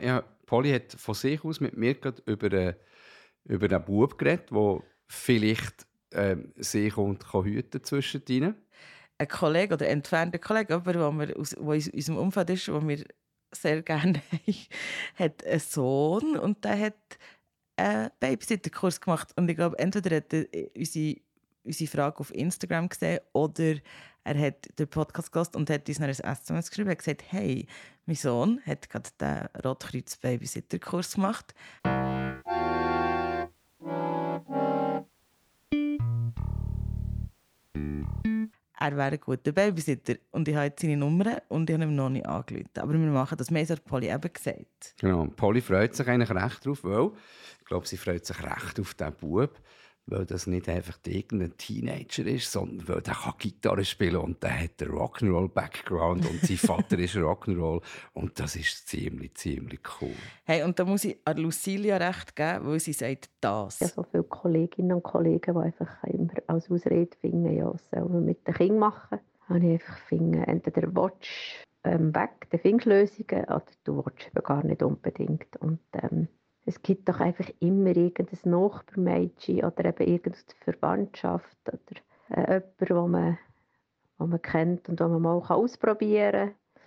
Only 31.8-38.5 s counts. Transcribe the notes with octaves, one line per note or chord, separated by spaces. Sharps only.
C2
E2 F4 F#4 F5 G5 A5
E3 F#3 C#4 D4 E4
D#3 G3 C4 C#4
D4
A#2
D1
D2
D1
A3